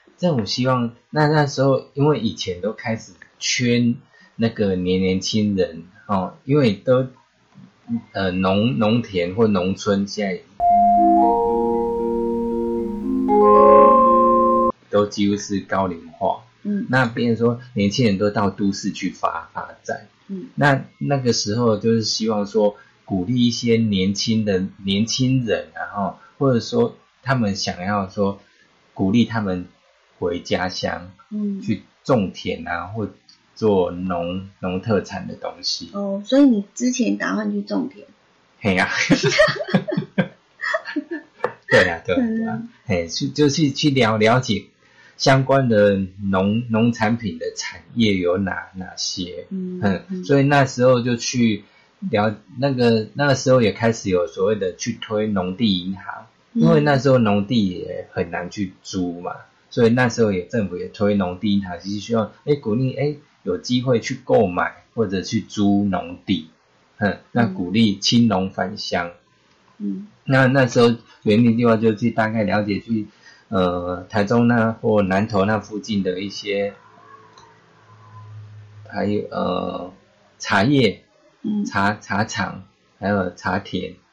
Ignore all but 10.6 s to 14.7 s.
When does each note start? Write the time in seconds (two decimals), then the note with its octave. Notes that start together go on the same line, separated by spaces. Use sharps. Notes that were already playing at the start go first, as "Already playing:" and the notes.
Already playing: F5
10.70 G#3
10.96 C4 E4
11.17 G#5
11.22 G3 A#4 A#5
11.47 A#3 F4
11.74 G3
11.99 A#3 F4
12.25 A#3
12.51 F4
12.77 G#3
13.03 C4 F4
13.28 G#3 G#4 G#5
13.41 C5 C6
13.54 C#4 F4 C#5 C#6
13.67 C5 C6
13.80 A#3
14.06 F4